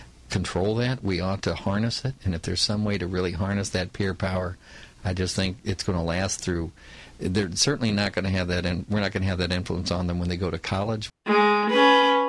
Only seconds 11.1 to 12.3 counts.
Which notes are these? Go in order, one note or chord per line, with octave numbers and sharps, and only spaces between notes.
G#3
C#4 B4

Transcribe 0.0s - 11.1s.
control that. We ought to harness it, and if there's some way to really harness that peer power, I just think it's going to last through. They're certainly not going to have that, and we're not going to have that influence on them when they go to college,